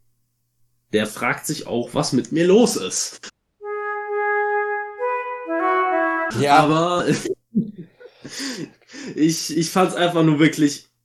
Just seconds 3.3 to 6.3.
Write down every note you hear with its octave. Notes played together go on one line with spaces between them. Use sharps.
G#4
G#4
B4
E4
F#4
E4